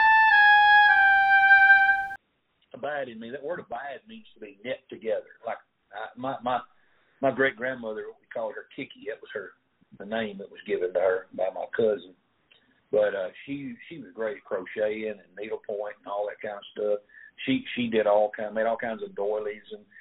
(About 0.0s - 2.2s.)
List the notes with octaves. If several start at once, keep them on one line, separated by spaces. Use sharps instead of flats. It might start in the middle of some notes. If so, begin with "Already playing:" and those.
Already playing: A5
G#5
G5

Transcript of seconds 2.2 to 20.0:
Abide in me. That word abide means to be knit together. Like I, my my my great grandmother, we called her Kiki. That was her the name that was given to her by my cousin. But uh, she she was great at crocheting and needlepoint and all that kind of stuff. She she did all kind made all kinds of doilies and